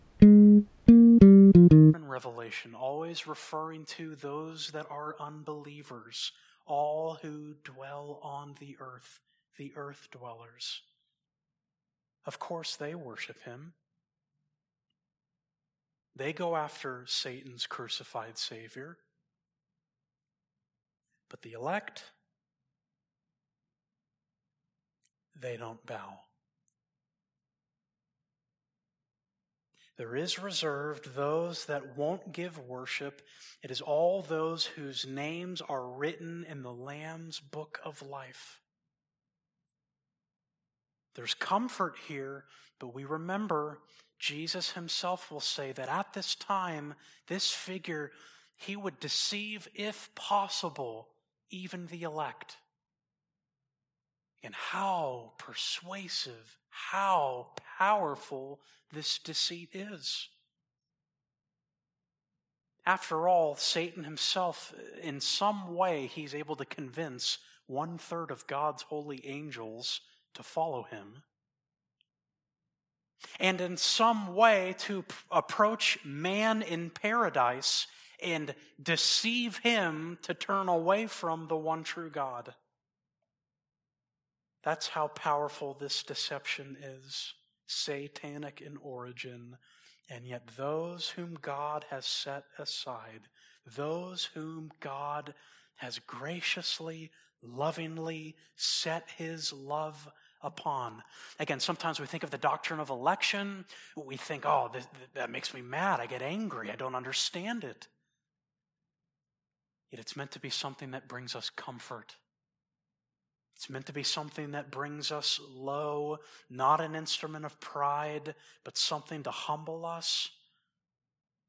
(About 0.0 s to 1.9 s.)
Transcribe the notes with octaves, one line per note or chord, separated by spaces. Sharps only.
G#3
A#3
G3
F3
D#3